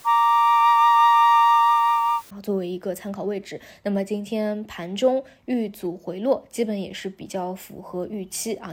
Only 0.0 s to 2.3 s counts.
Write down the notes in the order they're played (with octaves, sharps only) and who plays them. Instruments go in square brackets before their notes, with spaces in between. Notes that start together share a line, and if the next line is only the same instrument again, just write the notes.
[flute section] A#5 D6